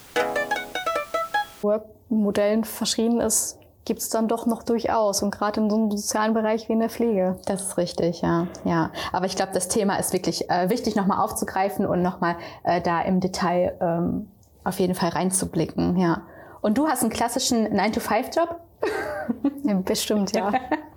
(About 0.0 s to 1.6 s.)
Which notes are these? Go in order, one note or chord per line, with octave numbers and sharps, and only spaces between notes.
C#3 E3 G#3 B3 F#5
D5
G#5
F#5
F#5
E5
D5
E5
G#5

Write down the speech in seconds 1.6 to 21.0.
Work-Modellen verschrien ist, gibt es dann doch noch durchaus und gerade in so einem sozialen Bereich wie in der Pflege. Das ist richtig, ja, ja. Aber ich glaube, das Thema ist wirklich äh, wichtig, nochmal aufzugreifen und nochmal äh, da im Detail ähm, auf jeden Fall reinzublicken, ja. Und du hast einen klassischen 9-to-5-Job? Ja, bestimmt, ja.